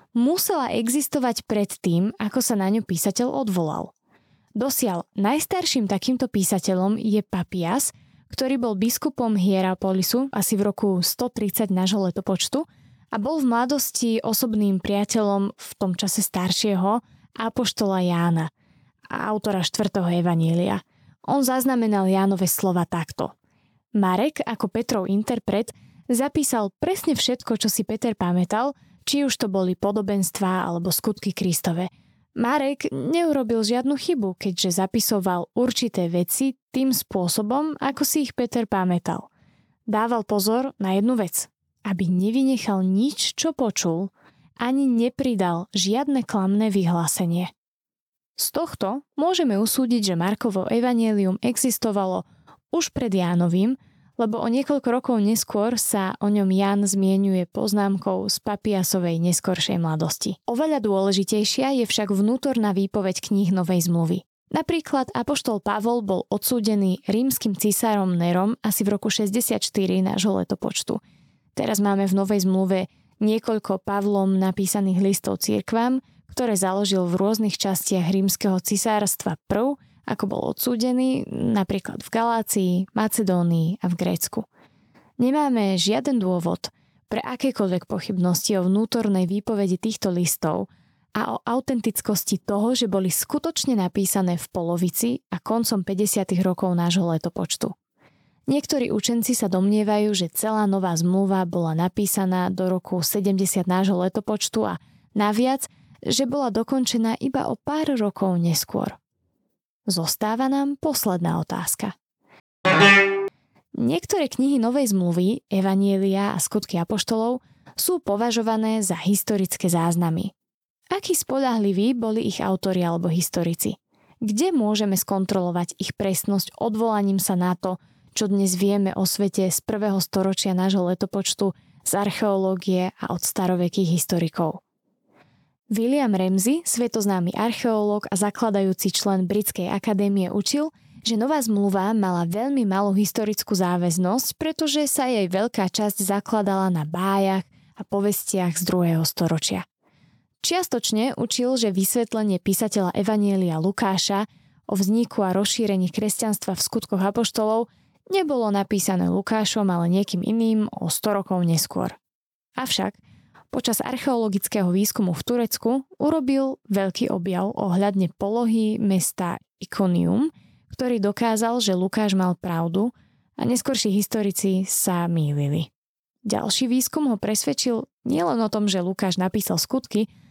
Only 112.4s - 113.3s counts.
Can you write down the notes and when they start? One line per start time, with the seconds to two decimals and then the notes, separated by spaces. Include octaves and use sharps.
112.65 F#3
112.72 D#3
112.80 G3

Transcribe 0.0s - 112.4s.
musela existovať pred tým, ako sa na ňu písateľ odvolal. Dosiaľ najstarším takýmto písateľom je Papias, ktorý bol biskupom Hierapolisu asi v roku 130 nášho letopočtu a bol v mladosti osobným priateľom v tom čase staršieho apoštola Jána– a autora štvrtého evanielia. On zaznamenal Jánove slova takto. Marek, ako Petrov interpret, zapísal presne všetko, čo si Peter pamätal, či už to boli podobenstvá alebo skutky Kristove. Marek neurobil žiadnu chybu, keďže zapisoval určité veci tým spôsobom, ako si ich Peter pamätal. Dával pozor na jednu vec, aby nevynechal nič, čo počul, ani nepridal žiadne klamné vyhlásenie. Z tohto môžeme usúdiť, že Markovo evanielium existovalo už pred Jánovým, lebo o niekoľko rokov neskôr sa o ňom Jan zmienuje poznámkou z papiasovej neskoršej mladosti. Oveľa dôležitejšia je však vnútorná výpoveď kníh Novej zmluvy. Napríklad Apoštol Pavol bol odsúdený rímskym cisárom Nerom asi v roku 64 nášho letopočtu. Teraz máme v Novej zmluve niekoľko Pavlom napísaných listov cirkvám, ktoré založil v rôznych častiach rímskeho cisárstva prv, ako bol odsúdený napríklad v Galácii, Macedónii a v Grécku. Nemáme žiaden dôvod pre akékoľvek pochybnosti o vnútornej výpovedi týchto listov a o autentickosti toho, že boli skutočne napísané v polovici a koncom 50. rokov nášho letopočtu. Niektorí učenci sa domnievajú, že celá nová zmluva bola napísaná do roku 70 nášho letopočtu a naviac, že bola dokončená iba o pár rokov neskôr. Zostáva nám posledná otázka.